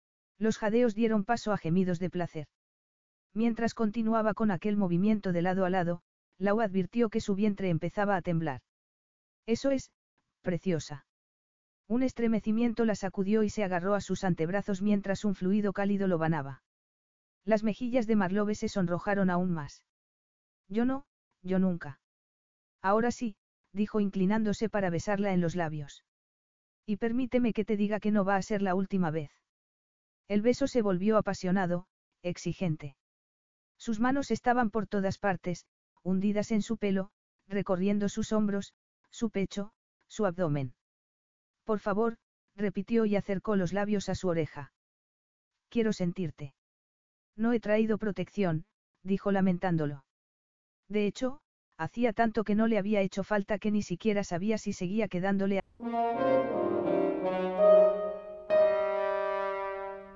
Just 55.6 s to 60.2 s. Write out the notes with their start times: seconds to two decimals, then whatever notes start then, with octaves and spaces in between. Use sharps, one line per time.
55.81 A#3
56.14 E2 C3 A#3 C#4 C5
56.50 G2 A#2 D#3 G#3 A#3 F4
56.82 D#3 F3 G3 C#4 D#4 E4
57.21 F#3
57.58 F#3 G3 G#4 D#5
58.50 G3 D#5